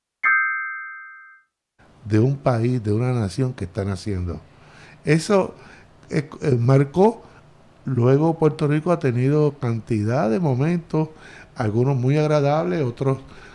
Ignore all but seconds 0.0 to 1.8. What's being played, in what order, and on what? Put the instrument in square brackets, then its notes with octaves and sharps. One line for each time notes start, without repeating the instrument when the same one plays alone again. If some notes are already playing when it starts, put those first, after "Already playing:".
[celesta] D#6 E6 G6 A6 C7 C#7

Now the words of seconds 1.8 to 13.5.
de un país, de una nación que están haciendo. Eso eh, eh, marcó Luego Puerto Rico ha tenido cantidad de momentos, algunos muy agradables, otros